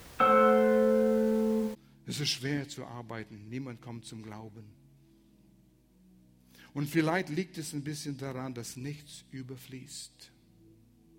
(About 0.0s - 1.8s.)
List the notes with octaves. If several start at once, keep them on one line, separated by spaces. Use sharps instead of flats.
A3 C5 F#5 E6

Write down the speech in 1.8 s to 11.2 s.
es ist schwer zu arbeiten. Niemand kommt zum Glauben. Und vielleicht liegt es ein bisschen daran, dass nichts überfließt.